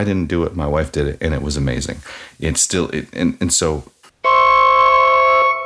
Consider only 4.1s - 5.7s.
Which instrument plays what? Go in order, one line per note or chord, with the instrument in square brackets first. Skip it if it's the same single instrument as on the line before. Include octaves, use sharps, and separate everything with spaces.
[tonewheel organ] C5 E5 [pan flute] C6 [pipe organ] C#6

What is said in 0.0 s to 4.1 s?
didn't do it. My wife did it, and it was amazing. It's still, it, and and so